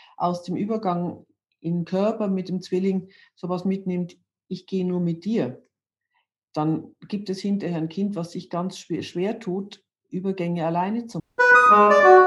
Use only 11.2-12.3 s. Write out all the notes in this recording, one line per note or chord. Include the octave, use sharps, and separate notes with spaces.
B4
D#6
G#3
D5
F#4